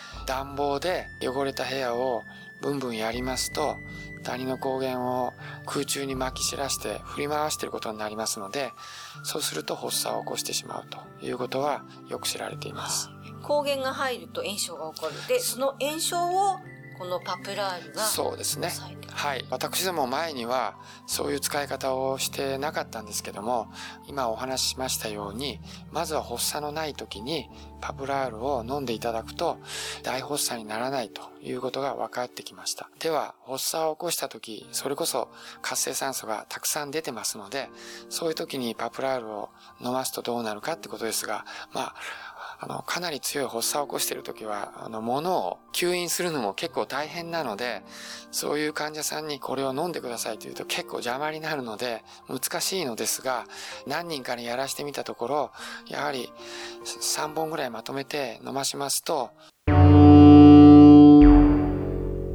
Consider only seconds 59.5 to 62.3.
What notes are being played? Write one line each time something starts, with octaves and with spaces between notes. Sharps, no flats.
F#2 D3
F#1